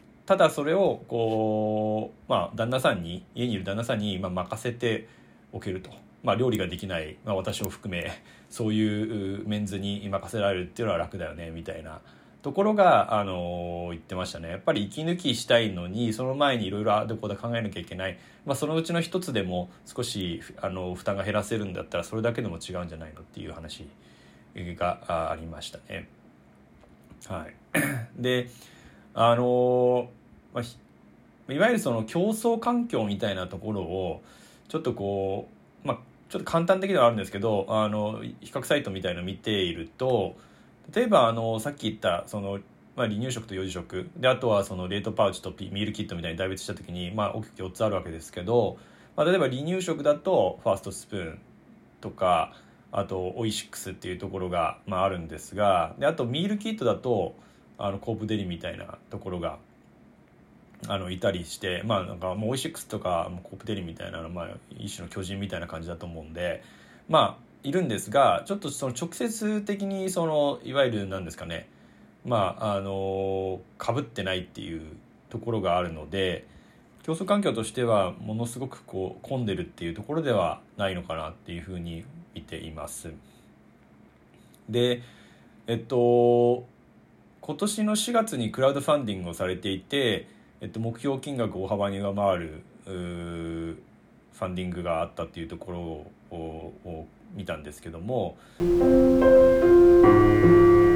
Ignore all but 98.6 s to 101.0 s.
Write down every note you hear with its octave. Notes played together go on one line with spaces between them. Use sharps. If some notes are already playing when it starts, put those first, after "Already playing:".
Already playing: F3
C4
C5
F4
G#2
F3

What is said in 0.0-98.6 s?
ただそれをこう、まあ、旦那さんに家にいる旦那さんにまあ任せておけると。まあ、料理ができない、まあ、私を含めそういうメンズに任せられるっていうのは楽だよねみたいなところが、あのー、言ってましたね。やっぱり息抜きしたいのに、その前にいろいろあどこで考えなきゃいけない。まあ、そのうちの一つでも少し、あの、負担が減らせるんだったら、それだけでも違うんじゃないのっていう話がありましたね。はい。で、あの、まあ、いわゆるその競争環境みたいなところを、ちょっとこう、まあ、ちょっと簡単的ではあるんですけど、あの、比較サイトみたいのを見ていると、例えば、あの、さっき言った、その、まあ、離乳食と幼児食。で、あとはその冷凍パウチとピミールキットみたいに代別したときに、まあ、大きく4つあるわけですけど、まあ、例えば離乳食だと、ファーストスプーンとか、あと、オイシックスっていうところが、まあ、あるんですが、で、あと、ミールキットだと、あの、コープデリみたいなところが、あの、いたりして、まあ、なんか、もうオイシックスとか、コープデリみたいな、まあ、一種の巨人みたいな感じだと思うんで、まあ、いるんですが、ちょっとその直接的にその、いわゆるなんですかね、まあ、あの、被ってないっていうところがあるので、競争環境としてはものすごくこう混んでるっていうところではないのかなっていうふうに見ています。で、えっと、今年の4月にクラウドファンディングをされていて、えっと、目標金額を大幅に上回るファンディングがあったっていうところを見たんですけども